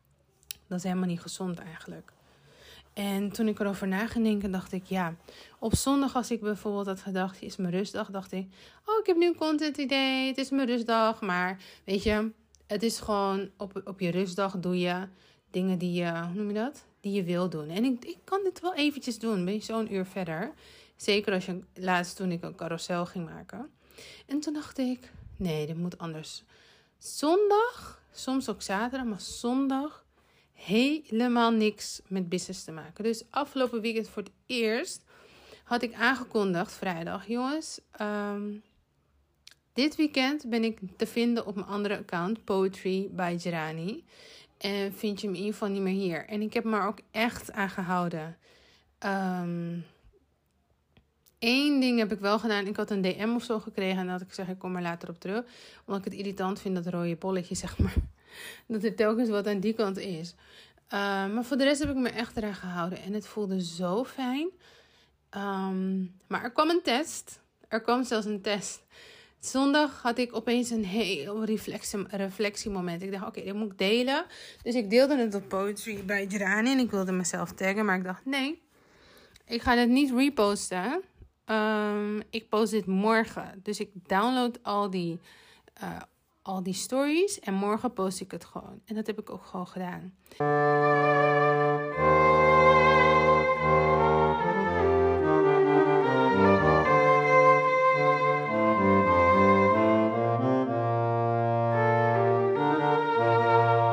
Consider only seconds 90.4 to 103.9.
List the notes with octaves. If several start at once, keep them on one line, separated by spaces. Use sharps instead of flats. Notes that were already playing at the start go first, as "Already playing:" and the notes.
Already playing: D3 D5
D#2 D#3 C5
D#2 D#3 C5
A#4
F3 A4
G3
F2 F3
G4
D#3 D#4 G4
D3 D4
D3 D4
D#4
D3 D4
C3 C4 A#4
G2 G3
D5
D#2 D#3
D3 C5
C5
C5
D3
D3
A2 A3 C5
G2 G3
F2 F3
G2 G3
A2 A3
A#2 A#3
C3 C4
A#2 A#3
A4
G4
D3 D4 A#4
D#4
D3 D4
A#2 A#3
A#2 A#3